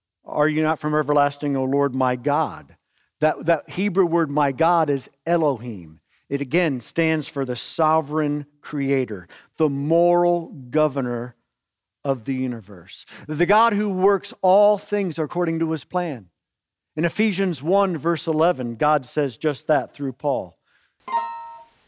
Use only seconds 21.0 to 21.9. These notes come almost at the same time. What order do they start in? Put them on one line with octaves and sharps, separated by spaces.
C6 A#5 E5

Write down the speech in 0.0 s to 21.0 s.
Are you not from everlasting, O Lord my God? That, that Hebrew word my God is Elohim. It again stands for the sovereign creator, the moral governor of the universe, the God who works all things according to his plan. In Ephesians 1, verse 11, God says just that through Paul